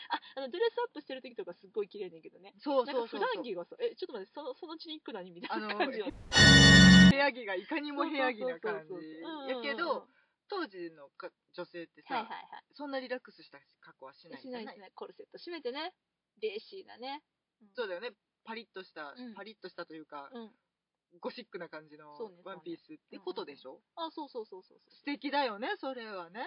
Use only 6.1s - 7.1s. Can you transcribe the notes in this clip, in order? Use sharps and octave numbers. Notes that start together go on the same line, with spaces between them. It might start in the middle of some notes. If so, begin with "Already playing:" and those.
C#2 F#2 F#6 A6 A#6